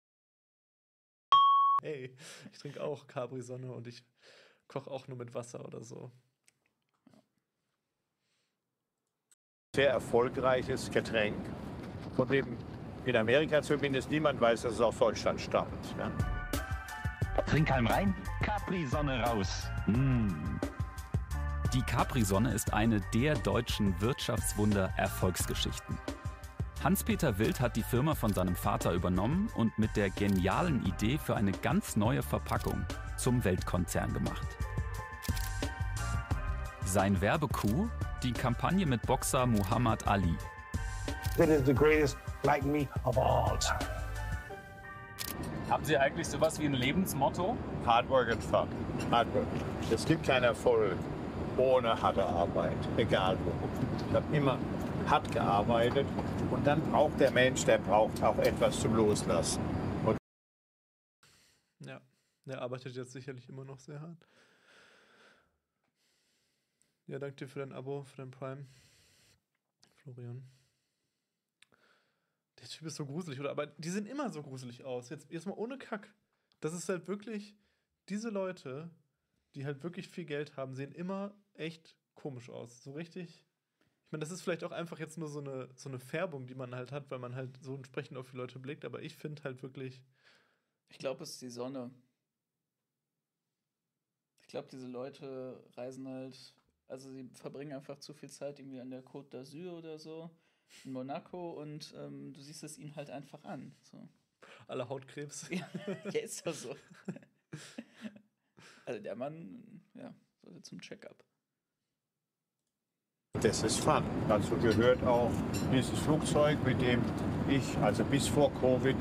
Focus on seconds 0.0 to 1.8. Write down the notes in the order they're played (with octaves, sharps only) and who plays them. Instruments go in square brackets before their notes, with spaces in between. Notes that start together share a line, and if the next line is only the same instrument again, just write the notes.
[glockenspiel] C#6